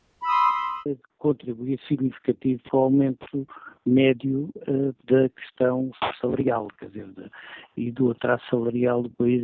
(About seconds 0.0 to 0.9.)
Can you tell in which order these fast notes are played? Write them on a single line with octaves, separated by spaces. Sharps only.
B5 E6 D#6 C6